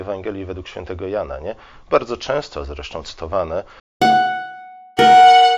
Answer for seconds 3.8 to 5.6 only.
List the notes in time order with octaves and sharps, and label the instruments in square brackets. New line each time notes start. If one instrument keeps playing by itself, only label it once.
[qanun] F#5
[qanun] A#4 [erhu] F#5